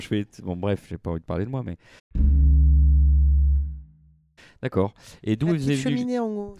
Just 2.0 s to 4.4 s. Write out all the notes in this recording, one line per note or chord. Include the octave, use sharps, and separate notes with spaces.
C#2 D#3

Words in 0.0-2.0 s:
je fais. Bon, bref, j'ai pas envie de parler de moi, mais